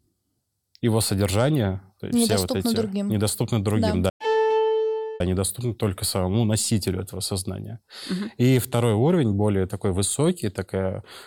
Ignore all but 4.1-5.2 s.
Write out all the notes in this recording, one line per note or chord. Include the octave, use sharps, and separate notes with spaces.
A4